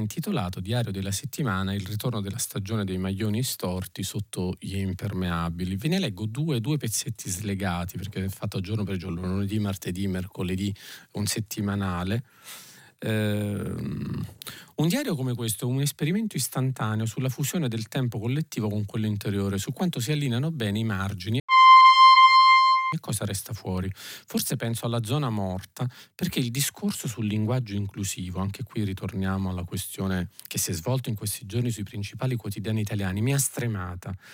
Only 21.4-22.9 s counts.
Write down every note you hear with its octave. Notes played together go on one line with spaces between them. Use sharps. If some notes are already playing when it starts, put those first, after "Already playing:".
C6
C6
C6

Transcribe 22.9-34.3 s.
e cosa resta fuori. Forse penso alla zona morta, perché il discorso sul linguaggio inclusivo, anche qui ritorniamo alla questione che si è svolta in questi giorni sui principali quotidiani italiani, mi ha stremata.